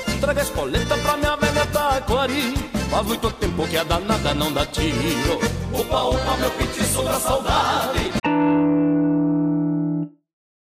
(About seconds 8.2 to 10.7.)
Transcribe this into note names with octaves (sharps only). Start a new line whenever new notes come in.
E3 D4 B4 A5 A#5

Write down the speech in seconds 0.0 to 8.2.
Traga espoleta pra minha velha taquari. Faz muito tempo que a danada não dá tiro. Opa, opa, meu petiço da saudade.